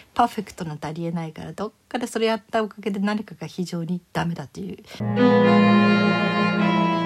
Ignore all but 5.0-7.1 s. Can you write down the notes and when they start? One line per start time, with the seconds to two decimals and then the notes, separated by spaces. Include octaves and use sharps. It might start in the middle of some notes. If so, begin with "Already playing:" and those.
Already playing: A#2 F3 G#3
5.17 B3
5.45 F4
6.59 E4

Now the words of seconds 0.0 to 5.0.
パーフェクトなんてありえないからどっかでそれやったおかげで何かが非常にダメだっていう